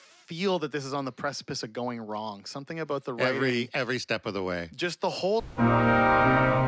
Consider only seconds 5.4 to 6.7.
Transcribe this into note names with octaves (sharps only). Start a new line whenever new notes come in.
A#2 G3 C4 D#4 G4 A#4
C3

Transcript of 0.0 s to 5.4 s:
feel that this is on the precipice of going wrong. Something about the writing Every every step of the way. just the whole